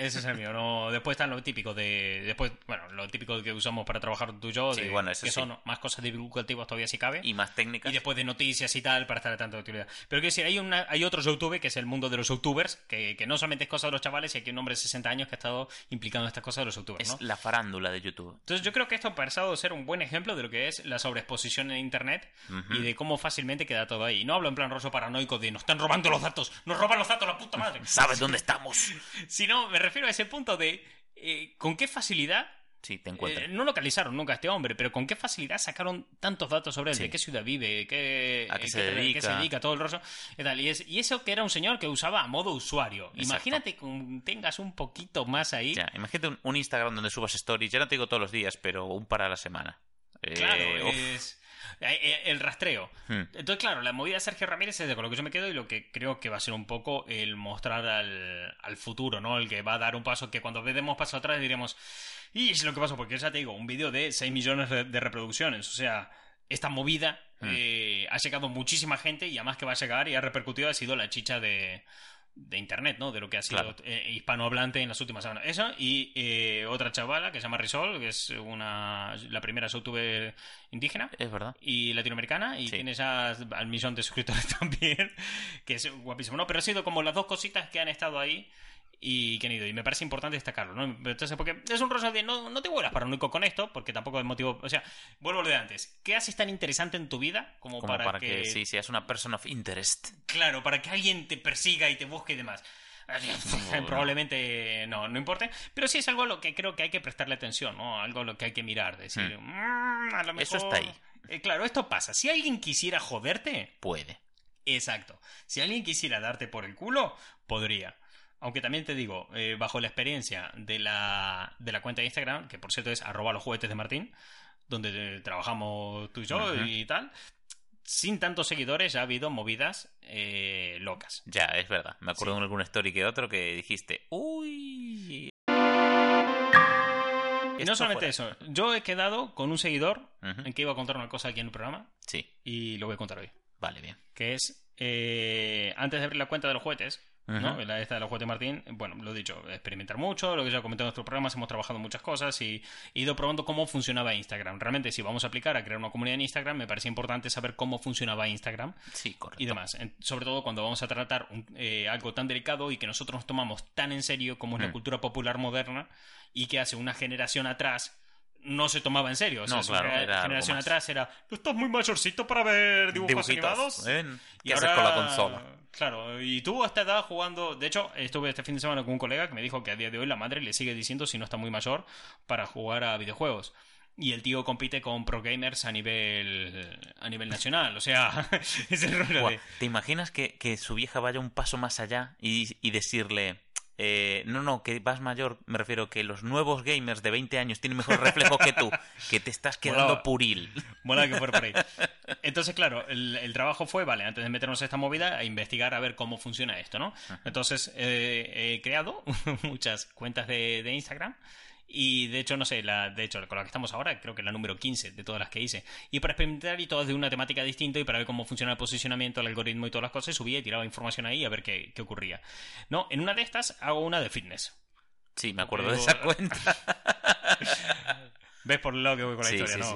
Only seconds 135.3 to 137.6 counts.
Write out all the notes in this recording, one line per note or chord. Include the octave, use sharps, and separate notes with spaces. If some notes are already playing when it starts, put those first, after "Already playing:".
B3 D4 F4
C4
D6 G#6 A#6